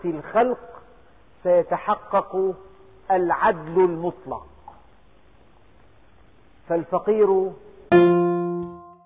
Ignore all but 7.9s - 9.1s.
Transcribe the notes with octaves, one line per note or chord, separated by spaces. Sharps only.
F3 F4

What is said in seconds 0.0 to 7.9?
الخلق سيتحقق العدل المطلق. فالفقير